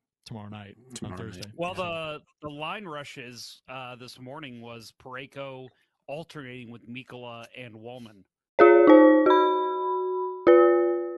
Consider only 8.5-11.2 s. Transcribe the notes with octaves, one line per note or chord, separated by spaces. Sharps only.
F4 G#4 C#5
D#4 C5
F#4 B5
F4 B4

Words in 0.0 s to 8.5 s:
tomorrow night Tomorrow on night. Thursday. Well, the the line rushes uh, this morning was Parayko alternating with Mikkola and Walman.